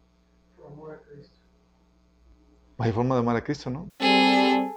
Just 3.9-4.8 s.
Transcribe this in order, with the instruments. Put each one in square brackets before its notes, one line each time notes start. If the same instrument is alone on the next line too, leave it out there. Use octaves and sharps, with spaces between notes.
[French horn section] G3 C4 [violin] G#4 A4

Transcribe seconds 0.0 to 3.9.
amor a Cristo. Vaya forma de amar a Cristo, ¿no?